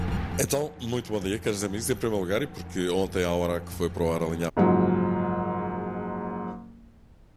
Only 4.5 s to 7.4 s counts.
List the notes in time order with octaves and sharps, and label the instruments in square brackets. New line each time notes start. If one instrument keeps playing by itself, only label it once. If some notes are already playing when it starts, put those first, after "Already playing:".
[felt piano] F#1 G#2 F3 F#3